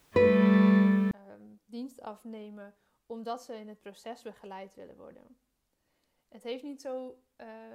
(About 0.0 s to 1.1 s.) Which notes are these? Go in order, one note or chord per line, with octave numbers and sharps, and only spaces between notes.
G3 A3 B4